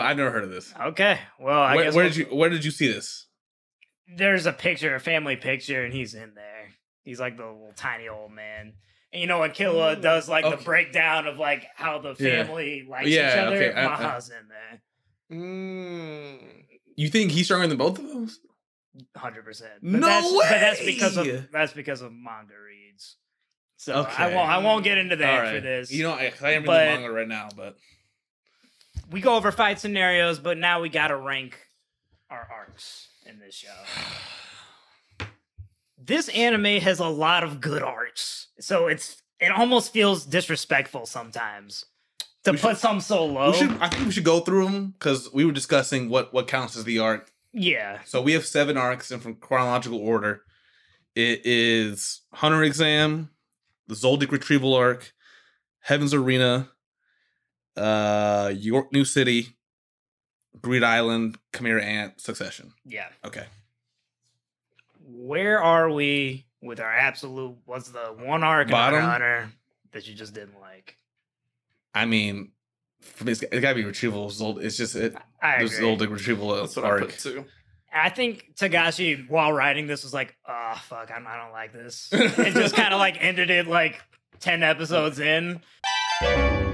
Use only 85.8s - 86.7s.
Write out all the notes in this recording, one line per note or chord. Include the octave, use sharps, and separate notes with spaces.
G5 A5 B5
F5 A5 G6
C#2 B4 C#5 D5
C2 C#4 D5
E2 G2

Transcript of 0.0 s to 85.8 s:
I've never heard of this. Okay. Well, I Where, guess where we'll- did you? Where did you see this? there's a picture, a family picture, and he's in there. He's like the little tiny old man. And you know when Killua Mm. does like the breakdown of like how the Yeah. family likes Yeah, each other, okay, I- I- Maha's in there, Mm. You think he's stronger than both of those? hundred percent. No that's, But that's because of that's because of manga reads. So I won't I won't get into that right. for this. You know, I, I am reading But- the manga right now, but we go over fight scenarios, but now we gotta rank our arcs in this show. This anime has a lot of good arcs, so it's it almost feels disrespectful sometimes to We put should- some so low. we should. I think we should go through them because we were discussing what what counts as the arc. yeah, So we have seven arcs, and from chronological order, it is Hunter Exam, the Zoldyck Retrieval arc, Heaven's Arena, uh, York New City, Greed Island, Chimera Ant, Succession. yeah. Okay. Where are we with our absolute? What's the one arc in Bottom? Hunter that you just didn't like? I mean, for me, it's, it's got to be Retrieval. Zold, it's just it. I There's agree. Zoldyck Retrieval That's what I put too. I think Togashi, while writing this, was like, "Oh fuck, I'm, I don't like this," and just kind of like ended it like ten episodes in.